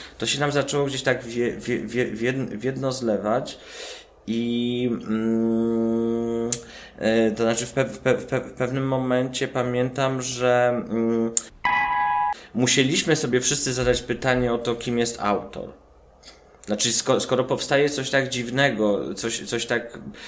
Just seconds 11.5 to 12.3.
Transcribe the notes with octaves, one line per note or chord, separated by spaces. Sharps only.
G#5 B5